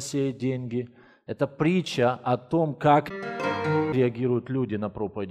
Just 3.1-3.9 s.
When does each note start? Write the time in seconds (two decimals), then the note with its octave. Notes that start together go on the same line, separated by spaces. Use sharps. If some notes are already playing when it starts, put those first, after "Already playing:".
Already playing: G3
3.22 A#3
3.40 C5
3.43 G2 A#4
3.64 D#3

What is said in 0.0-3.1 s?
сеять деньги. Это притча о том, как